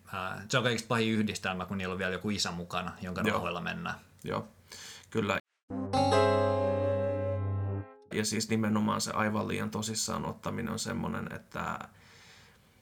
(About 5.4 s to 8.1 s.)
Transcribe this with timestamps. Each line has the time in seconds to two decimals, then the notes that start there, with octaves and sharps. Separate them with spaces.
5.70 G2 C4
5.93 D3 C4 C#4
6.12 C4 G#4 C5 C#5 E5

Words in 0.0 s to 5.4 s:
ää, se on kaikista pahin yhdistelmä, kun niillä on vielä joku isä mukana, jonka Joo. rahoilla mennään. Joo, kyllä.